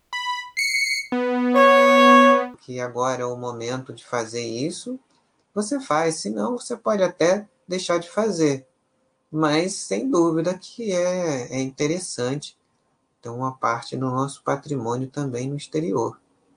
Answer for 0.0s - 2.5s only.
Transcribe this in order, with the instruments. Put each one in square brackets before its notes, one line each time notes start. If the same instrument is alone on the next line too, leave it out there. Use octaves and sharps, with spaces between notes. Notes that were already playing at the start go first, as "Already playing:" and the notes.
[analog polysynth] B5
C7 C#7
B3
[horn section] C#5